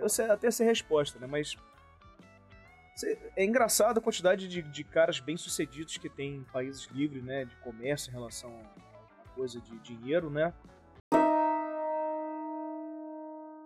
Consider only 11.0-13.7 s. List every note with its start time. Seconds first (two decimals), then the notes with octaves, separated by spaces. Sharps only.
11.12 D#4 E5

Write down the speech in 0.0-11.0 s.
eu sei até essa resposta, né? Mas. É engraçado a quantidade de, de caras bem-sucedidos que tem em países livres, né? De comércio em relação a coisa de dinheiro, né?